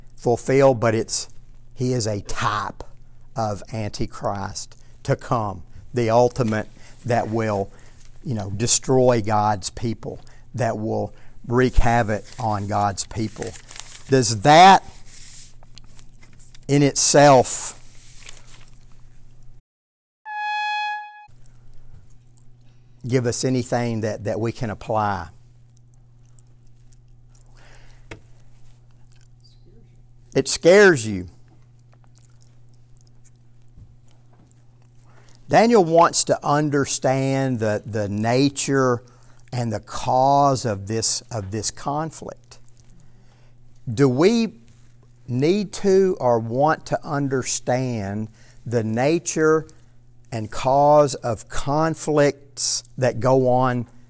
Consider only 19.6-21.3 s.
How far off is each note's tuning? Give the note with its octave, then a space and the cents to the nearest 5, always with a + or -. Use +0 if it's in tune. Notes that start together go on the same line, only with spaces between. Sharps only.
G#5 +20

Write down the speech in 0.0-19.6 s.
fulfilled, but it's he is a type of Antichrist to come, the ultimate that will, you know, destroy God's people, that will wreak havoc on God's people. Does that in itself